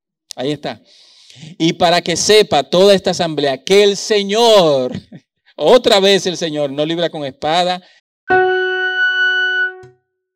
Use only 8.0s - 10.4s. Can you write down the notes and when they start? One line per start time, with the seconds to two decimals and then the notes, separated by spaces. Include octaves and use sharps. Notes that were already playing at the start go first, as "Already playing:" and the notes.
8.30 F#4 F#6